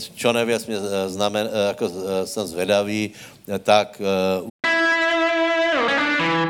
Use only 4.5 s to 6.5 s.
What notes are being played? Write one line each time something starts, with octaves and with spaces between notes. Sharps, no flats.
E4
A#3
C#4
D4
E3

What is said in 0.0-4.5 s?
čo nejvíc mě znamen, jako jsem zvedavý, tak uh,